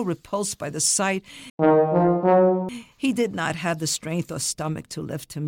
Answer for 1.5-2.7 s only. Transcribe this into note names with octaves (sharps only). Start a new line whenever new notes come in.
D#3
F3
F#3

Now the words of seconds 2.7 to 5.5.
he did not have the strength or stomach to lift him.